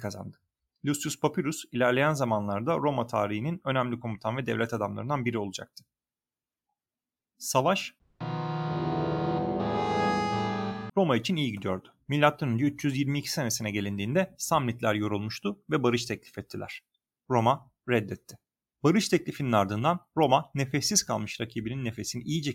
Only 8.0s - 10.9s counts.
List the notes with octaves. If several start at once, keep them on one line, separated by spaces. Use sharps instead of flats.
B2 D#3 F3
G1 E2
A2 G3 G#3 G#4
A2 G3